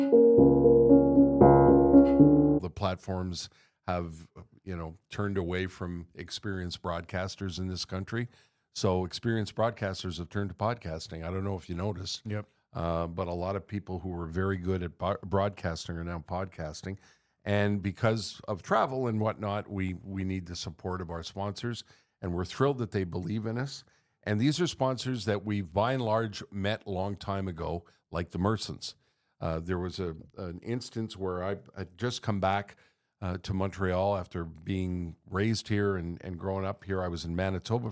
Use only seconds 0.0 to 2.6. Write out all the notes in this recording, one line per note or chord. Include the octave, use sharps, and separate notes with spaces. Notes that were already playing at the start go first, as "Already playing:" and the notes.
Already playing: C#4
A#3
C#2
A#3
C#4
C#4
C#2
C#2
C#4
D3